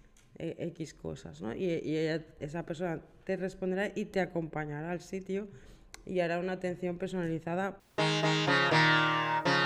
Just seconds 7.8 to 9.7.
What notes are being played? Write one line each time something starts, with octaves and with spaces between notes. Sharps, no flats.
D#3 G#3
D#3 G#3
C#3 F3
A#2 D#3
C#3 F3